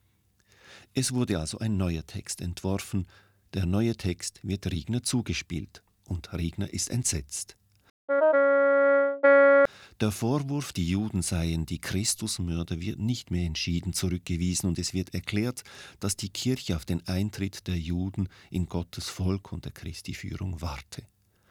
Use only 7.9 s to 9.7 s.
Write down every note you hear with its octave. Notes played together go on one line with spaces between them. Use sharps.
C#4
D#4
C#4
C#4